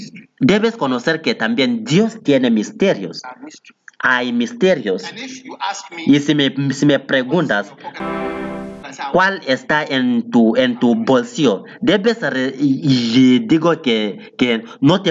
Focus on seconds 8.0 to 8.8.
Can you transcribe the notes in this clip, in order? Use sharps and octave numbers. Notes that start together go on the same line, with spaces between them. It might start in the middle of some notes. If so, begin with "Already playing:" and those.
Already playing: E3 G3 C4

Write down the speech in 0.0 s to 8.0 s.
debes conocer que también Dios tiene misterios. Hay misterios. Y si me, si me preguntas